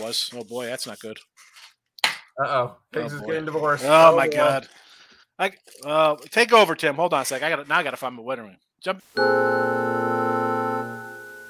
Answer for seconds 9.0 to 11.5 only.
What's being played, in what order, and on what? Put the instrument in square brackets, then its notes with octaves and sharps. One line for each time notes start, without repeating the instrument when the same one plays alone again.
[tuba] A#2 [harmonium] C4 A4 [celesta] G#4 C5 G#5 [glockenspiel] F#6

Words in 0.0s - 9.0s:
was. Oh boy, that's not good. Uh oh, things oh, is getting divorced. Oh, oh my god. I uh, take over, Tim. Hold on a sec. I got now. I got to find my wedding ring. Jump